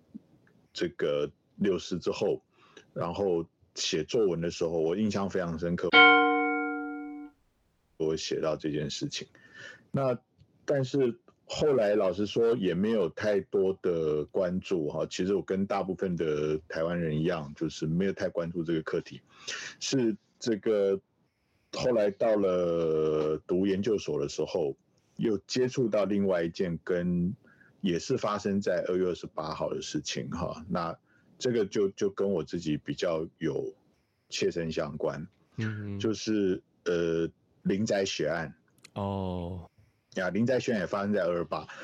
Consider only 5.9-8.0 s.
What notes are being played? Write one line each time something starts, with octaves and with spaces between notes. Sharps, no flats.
D4 A#4 F#5 C6